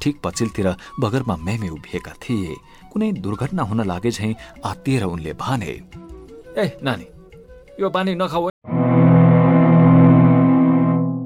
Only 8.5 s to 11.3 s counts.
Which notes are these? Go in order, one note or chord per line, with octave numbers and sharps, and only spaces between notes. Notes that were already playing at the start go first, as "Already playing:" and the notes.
B2 E3 C4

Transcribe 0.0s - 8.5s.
ठिक पछिल्तिर बगरमा मेमे उभिएका थिए। कुनै दुर्घटना हुन लागे झैँ आत्तिएर उनले भने ए नानी यो पानी नखाऊ